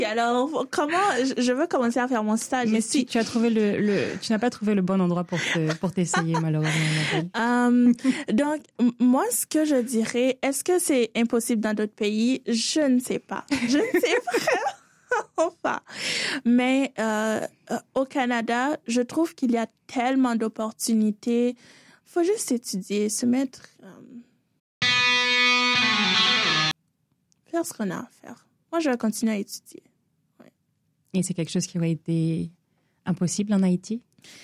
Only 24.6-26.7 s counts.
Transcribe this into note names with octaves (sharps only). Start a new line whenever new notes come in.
B3
B3
A3
G#3
F#3
A3
B3
A3
D#3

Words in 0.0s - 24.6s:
Alors comment je veux commencer à faire mon stage Mais si tu as trouvé le, le tu n'as pas trouvé le bon endroit pour te, pour t'essayer malheureusement. Um, donc moi ce que je dirais, est-ce que c'est impossible dans d'autres pays? Je ne sais pas. Je ne sais vraiment enfin. Mais euh, au Canada, je trouve qu'il y a tellement d'opportunités. faut juste étudier, se mettre, euh,